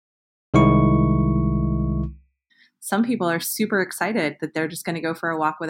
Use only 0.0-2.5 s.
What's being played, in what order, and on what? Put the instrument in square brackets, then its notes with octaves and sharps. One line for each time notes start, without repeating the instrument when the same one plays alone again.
[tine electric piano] C2 D#3 G#3 D#4 E4 C#6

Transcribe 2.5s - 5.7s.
Some people are super excited that they're just going to go for a walk with